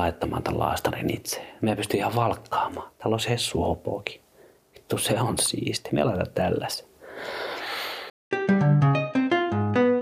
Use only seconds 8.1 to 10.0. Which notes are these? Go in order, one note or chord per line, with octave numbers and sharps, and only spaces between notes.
G4
G3
D3
C#3
D#5
C4
F4
G#2
B3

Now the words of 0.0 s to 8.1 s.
laittamaan tämän laastarin itse. Me pystyn ihan valkkaamaan. Täällä on Hessu Vittu se on siisti. Me laitetaan tällaisen